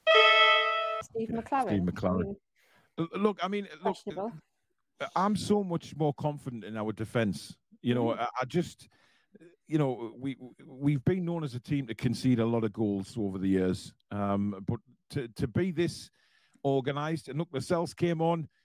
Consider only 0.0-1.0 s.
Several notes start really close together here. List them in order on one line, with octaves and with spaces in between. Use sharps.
E5 D#5 A4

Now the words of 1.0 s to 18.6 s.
Steve yeah, McClaren. Steve McClaren. I mean, Look, I mean, look. I'm so much more confident in our defense. You know, Mm. I, I just, you know, we we've been known as a team to concede a lot of goals over the years, um, but to to be this organised and look, Lascelles came on.